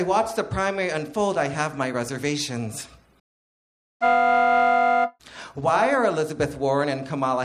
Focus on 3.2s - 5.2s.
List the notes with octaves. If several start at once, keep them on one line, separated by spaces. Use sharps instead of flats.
B3 F5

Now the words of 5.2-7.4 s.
Why are Elizabeth Warren and Kamala